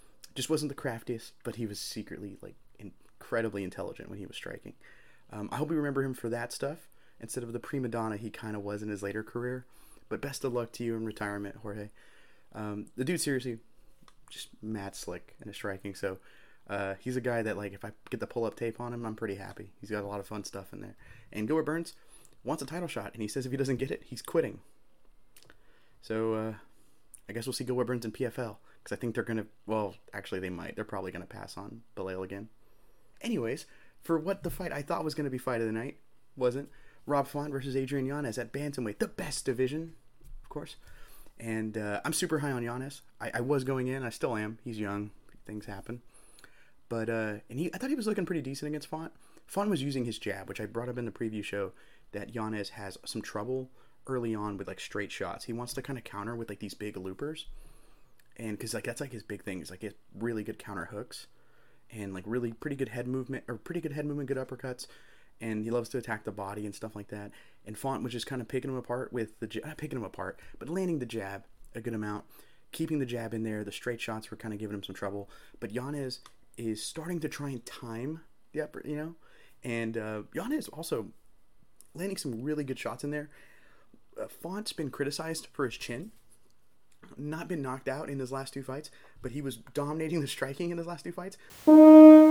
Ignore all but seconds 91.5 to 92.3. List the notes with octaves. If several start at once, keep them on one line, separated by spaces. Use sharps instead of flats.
D#4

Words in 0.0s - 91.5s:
Just wasn't the craftiest, but he was secretly like incredibly intelligent when he was striking. Um, I hope we remember him for that stuff instead of the prima donna he kind of was in his later career. But best of luck to you in retirement, Jorge. Um, the dude seriously just mad slick in his striking. So uh, he's a guy that like if I get the pull up tape on him, I'm pretty happy. He's got a lot of fun stuff in there. And Gilbert Burns wants a title shot, and he says if he doesn't get it, he's quitting. So uh, I guess we'll see Gilbert Burns in PFL because I think they're gonna. Well, actually, they might. They're probably gonna pass on Belal again. Anyways, for what the fight I thought was gonna be fight of the night wasn't. Rob Font versus Adrian Yanez at bantamweight, the best division, of course. And uh, I'm super high on Yanez. I, I was going in. I still am. He's young. Things happen. But uh, and he, I thought he was looking pretty decent against Font. Font was using his jab, which I brought up in the preview show. That Yanez has some trouble early on with like straight shots. He wants to kind of counter with like these big loopers, and because like that's like his big thing. He's like he really good counter hooks, and like really pretty good head movement or pretty good head movement, good uppercuts. And he loves to attack the body and stuff like that. And Font was just kind of picking him apart with the not picking him apart, but landing the jab a good amount, keeping the jab in there. The straight shots were kind of giving him some trouble. But Yanez is starting to try and time the upper, you know, and uh, is also landing some really good shots in there. Uh, Font's been criticized for his chin, not been knocked out in his last two fights, but he was dominating the striking in his last two fights.